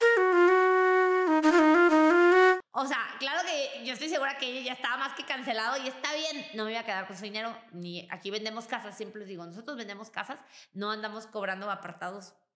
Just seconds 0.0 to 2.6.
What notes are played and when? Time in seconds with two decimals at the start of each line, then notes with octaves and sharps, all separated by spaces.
0.01 A#4
0.17 F#4
0.33 F4
0.48 F#4
1.27 D#4
1.43 D#4
1.52 F4
1.59 D#4
1.75 F4
1.90 D#4
2.10 F4
2.32 F#4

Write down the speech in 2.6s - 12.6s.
O sea, claro que yo estoy segura que ella ya estaba más que cancelado y está bien, no me voy a quedar con su dinero, ni aquí vendemos casas, siempre les digo, nosotros vendemos casas, no andamos cobrando apartados